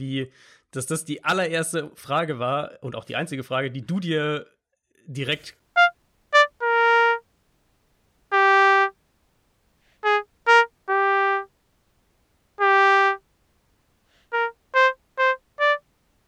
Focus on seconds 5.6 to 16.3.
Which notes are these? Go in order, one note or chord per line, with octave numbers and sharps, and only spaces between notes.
F5
D5
A#4
G4
G#4
A#4
G4
G4
A#4
C5
C5
D5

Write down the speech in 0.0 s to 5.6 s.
wie, dass das die allererste Frage war und auch die einzige Frage, die du dir direkt